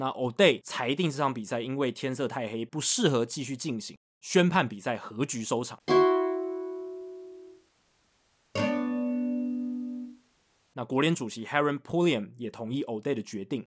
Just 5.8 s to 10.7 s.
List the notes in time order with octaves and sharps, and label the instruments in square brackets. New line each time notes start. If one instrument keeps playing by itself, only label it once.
[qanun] E4 F#4 C6
[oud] B3 D4 C#5